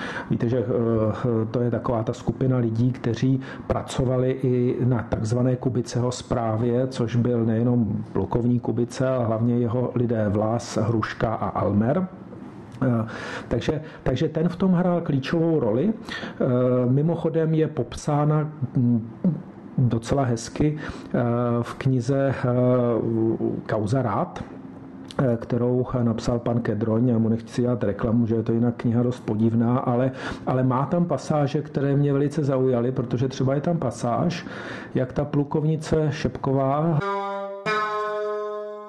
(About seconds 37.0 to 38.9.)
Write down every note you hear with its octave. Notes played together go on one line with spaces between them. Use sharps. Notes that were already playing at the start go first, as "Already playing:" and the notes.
Already playing: G3
G#3